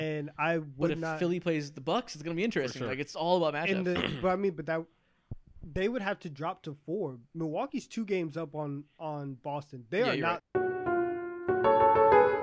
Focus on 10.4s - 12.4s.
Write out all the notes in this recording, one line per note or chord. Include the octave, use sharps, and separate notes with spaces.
F#4
F4
F#4
A4 C#5
A4 C#5
A4 C#5
G#4 B4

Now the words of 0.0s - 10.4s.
and I would but if not. Philly plays the Bucks, it's gonna be interesting. sure. Like it's all about matchups. the, but I mean, but that they would have to drop to four. Milwaukee's two games up on on Boston. They Yeah, are you're not.